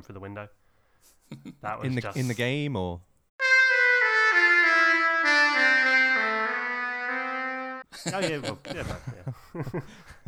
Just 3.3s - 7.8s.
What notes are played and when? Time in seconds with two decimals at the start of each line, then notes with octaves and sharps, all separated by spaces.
3.40 C5
3.70 B4
4.02 A4
4.32 F4
4.63 E4
4.94 E4
5.24 D4
5.55 C4
5.85 C4
6.17 A3
6.46 B3
7.08 C4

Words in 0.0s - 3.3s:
through the window. That was In the just... in the game or